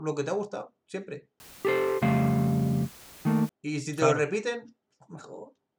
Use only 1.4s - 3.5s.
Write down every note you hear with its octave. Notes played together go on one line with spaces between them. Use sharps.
G4 A4 C5
F2 C#3 G3 A3 F5
D#3 A3 A#3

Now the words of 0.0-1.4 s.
Lo que te ha gustado, siempre.